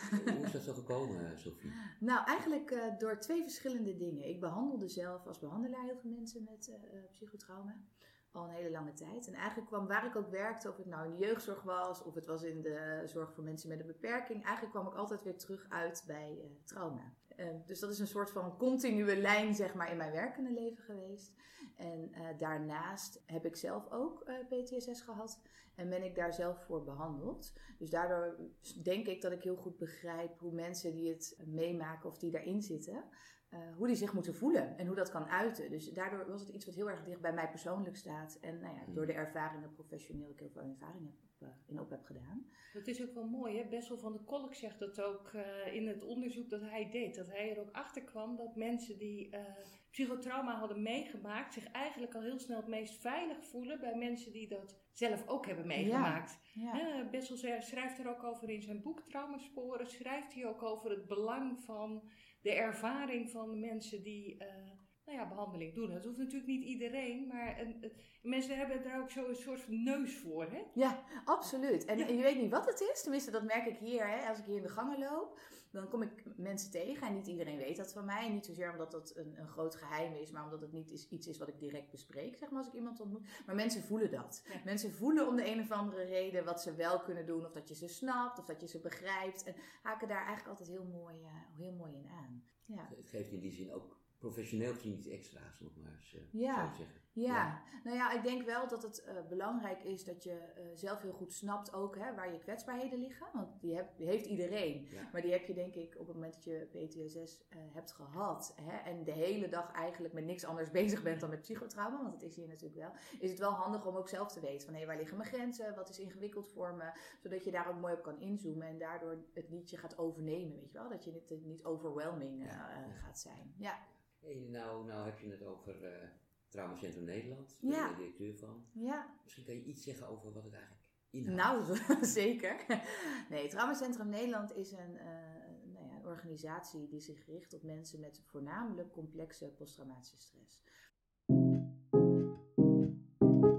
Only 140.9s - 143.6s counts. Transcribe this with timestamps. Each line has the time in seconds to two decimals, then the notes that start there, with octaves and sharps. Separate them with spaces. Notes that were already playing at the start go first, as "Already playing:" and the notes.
141.29 C3 F3 C4 D#4
141.93 C3 F3 C4 D#4 G#4
142.58 C3 D#3 G3 C4 D#4
143.21 C3 D#3 G3 C4 D#4 G4
143.43 G#4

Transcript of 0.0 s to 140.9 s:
Hoe is dat zo gekomen, eh, Sophie? Nou, eigenlijk eh, door twee verschillende dingen. Ik behandelde zelf als behandelaar heel veel mensen met psychotrauma. Al een hele lange tijd. En eigenlijk kwam waar ik ook werkte, of het nou in de jeugdzorg was, of het was in de zorg voor mensen met een beperking, eigenlijk kwam ik altijd weer terug uit bij trauma. Eh, dus dat is een soort van continue lijn, zeg maar, in mijn werkende leven geweest. En eh, daarnaast heb ik zelf ook eh, PTSS gehad en ben ik daar zelf voor behandeld. Dus daardoor denk ik dat ik heel goed begrijp hoe mensen die het meemaken of die daarin zitten, eh, hoe die zich moeten voelen en hoe dat kan uiten. Dus daardoor was het iets wat heel erg dicht bij mij persoonlijk staat. En nou ja, door de ervaringen professioneel ik heel veel ervaring heb in op heb gedaan. Dat is ook wel mooi, hè? Bessel van der Kolk zegt dat ook eh, in het onderzoek dat hij deed. Dat hij er ook achter kwam dat mensen die eh, psychotrauma hadden meegemaakt... zich eigenlijk al heel snel het meest veilig voelen bij mensen die dat zelf ook hebben meegemaakt. Ja. Bessel schrijft er ook over in zijn boek Traumasporen. Schrijft hij ook over het belang van de ervaring van de mensen die... eh, nou ja, behandeling doen. Dat hoeft natuurlijk niet iedereen, maar een- een- mensen hebben daar ook zo een soort van neus voor. Hè? Ja, absoluut. En, en je weet niet wat het is. Tenminste, dat merk ik hier. Hè. Als ik hier in de gangen loop, dan kom ik mensen tegen. En niet iedereen weet dat van mij. En niet zozeer omdat dat een, een groot geheim is, maar omdat het niet is, iets is wat ik direct bespreek, zeg maar, als ik iemand ontmoet. Maar mensen voelen dat. Ja. Mensen voelen om de een of andere reden wat ze wel kunnen doen. Of dat je ze snapt, of dat je ze begrijpt. En haken daar eigenlijk altijd heel mooi, eh, heel mooi in aan. Ja. Het geeft in die zin ook professioneel gezien iets extra's, nog maar eens, eh, Ja. zou ik zeggen. Ja. nou ja, ik denk wel dat het eh, belangrijk is dat je eh, zelf heel goed snapt ook hè, waar je kwetsbaarheden liggen. Want die, heb, die heeft iedereen. Ja. Maar die heb je denk ik op het moment dat je PTSS hebt gehad. Hè, en de hele dag eigenlijk met niks anders bezig bent dan met psychotrauma. Want dat is hier natuurlijk wel. Is het wel handig om ook zelf te weten van hé, waar liggen mijn grenzen? Wat is ingewikkeld voor me? Zodat je daar ook mooi op kan inzoomen. En daardoor het liedje gaat overnemen, weet je wel. Dat je niet, niet overwhelming Ja. gaat zijn. Ja, Hey, nou, nou heb je het over eh Traumacentrum Nederland. Ja. Daar ben je directeur van. ja. Misschien kan je iets zeggen over wat het eigenlijk inhoudt. Nou, zeker. Nee, Traumacentrum Nederland is een, eh, nou ja, een organisatie die zich richt op mensen met voornamelijk complexe posttraumatische stress.